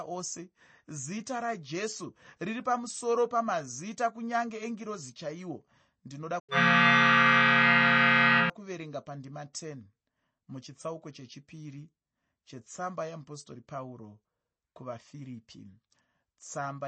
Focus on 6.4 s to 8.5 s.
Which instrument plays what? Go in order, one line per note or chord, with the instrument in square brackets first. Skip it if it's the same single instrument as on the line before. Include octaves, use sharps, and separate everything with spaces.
[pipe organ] C#3 F3 A#3 D6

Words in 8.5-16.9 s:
kuverenga pandima 10 muchitsauko chechipiri chetsamba yeapostori pauro kuvafiripi. Tsamba